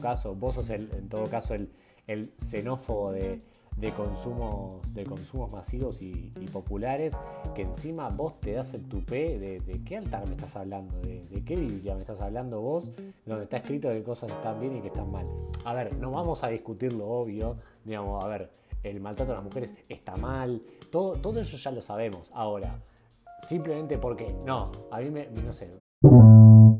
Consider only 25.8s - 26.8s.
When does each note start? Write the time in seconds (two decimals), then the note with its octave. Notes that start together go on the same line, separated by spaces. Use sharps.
26.04 D3
26.11 B2
26.18 A2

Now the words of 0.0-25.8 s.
caso, vos sos el, en todo caso el, el xenófobo de, de consumos, de consumos masivos y, populares, que encima vos te das el tupé de, qué altar me estás hablando, de, qué Biblia me estás hablando vos, donde está escrito que cosas están bien y que están mal. A ver, no vamos a discutir lo obvio, digamos, a ver, el maltrato a las mujeres está mal, todo, todo eso ya lo sabemos. Ahora, simplemente porque, no, a mí me, no sé,